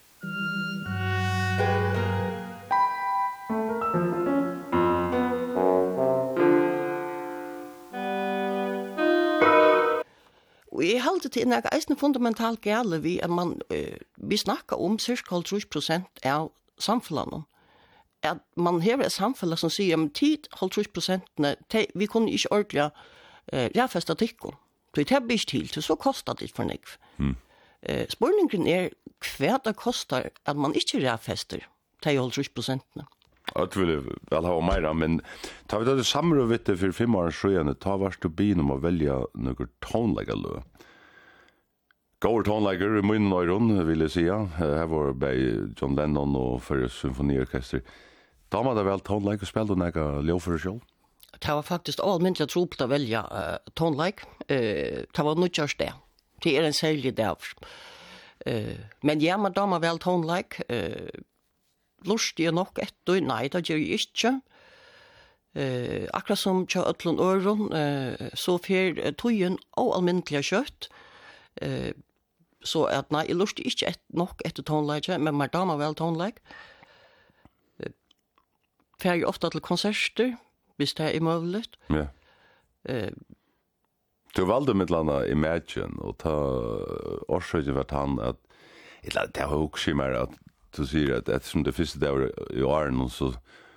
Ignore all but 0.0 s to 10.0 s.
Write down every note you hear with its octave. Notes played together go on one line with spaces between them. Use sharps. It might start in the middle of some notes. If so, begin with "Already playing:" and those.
E3 G3 F6
G2 F#3 F#4 F#6
G#3 G4 B4
A#3 G#4 A#4
G5 B5
A3
A#4
E6
F3
F4
C#4
F2
B3
F#2
C3
D3 F3
G3 B3
D#4 F4
F#4 A#4 B4 D#5 E6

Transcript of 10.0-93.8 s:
Og jeg halte til en eisen fundamental gale vi at man, eh, vi snakker om cirka 30% av samfunnet. At man hever et samfunn som sier, men tid, 30 prosentene, vi kunne ikke ordentlig eh, ræfeste tikkene. Det er ikke til, så kostet det for nekv. Mm. Eh, spørningen er, hva det koster at man ikke rævfester til 50 prosentene. Jeg tror det vel har mer, men ta vi det samme og vitte for fem år siden, ta varst du bin om å velge noen tonleggerlø. Gård tonlegger i munnen og rundt, vil jeg si. Her var det John Lennon og Førre Symfoniorkester. Da var det vel tonlegger spilt og noen ljøfere selv? Det var faktisk allmynt tro på å velge uh, tonlegg. Uh, det var noe til det. Det er en særlig dag. Det Eh, men ja, man damer vel tonleik. Eh, lust jeg nok etter, nei, det gjør jeg ikke. Eh, akkurat som tja ötlun Øren, eh, så fer tøyen og almindelig kjøtt. Eh, så at nei, jeg lust ikke et, nok etter tonleik, men man damer vel tonleik. Uh, fer jeg ofte til konserter, hvis det er mulig. Ja. Eh, Du valde mitt landa Imagine, og ta årsøkje vart han at, eller det har også skimmer at du sier at ettersom det første var i åren, så